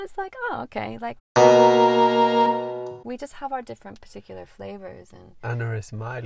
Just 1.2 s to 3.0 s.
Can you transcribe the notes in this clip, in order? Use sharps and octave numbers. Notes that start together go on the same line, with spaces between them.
B2 A#3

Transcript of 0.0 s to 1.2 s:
it's like, oh, okay, like